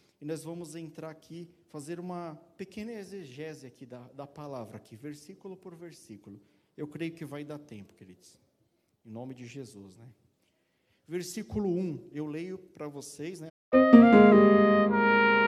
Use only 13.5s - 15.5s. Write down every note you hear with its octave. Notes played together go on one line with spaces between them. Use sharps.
C4 D#5
A#3
F5
G#3
G3 D#5
A#4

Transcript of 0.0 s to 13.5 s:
e nós vamos entrar aqui, fazer uma pequena exegese aqui da, da palavra, aqui, versículo por versículo. Eu creio que vai dar tempo, queridos. Em nome de Jesus, né? Versículo 1, eu leio para vocês, né?